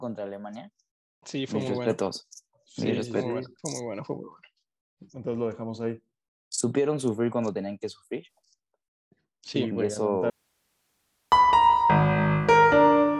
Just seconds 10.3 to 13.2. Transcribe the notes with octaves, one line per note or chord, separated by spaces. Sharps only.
B5
A#5
G#1
A#4
D4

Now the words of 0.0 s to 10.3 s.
contra Alemania, Sí, fue mis muy bueno. Sí, Mis Fue muy bueno, fue muy bueno, fue muy bueno. Entonces lo dejamos ahí. Supieron sufrir cuando tenían que sufrir. Sí, y güey, eso-